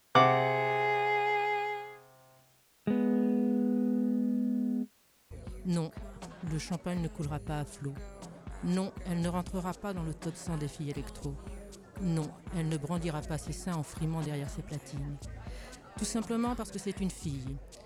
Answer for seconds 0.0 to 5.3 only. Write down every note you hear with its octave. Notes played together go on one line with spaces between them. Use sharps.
C3 G#4 F#5 D6
G#3 B3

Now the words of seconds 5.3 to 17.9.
Non, le champagne ne coulera pas à flot. Non, elle ne rentrera pas dans le taux de sang des filles électro. Non, elle ne brandira pas ses seins en frimant derrière ses platines. Tout simplement parce que c'est une fille.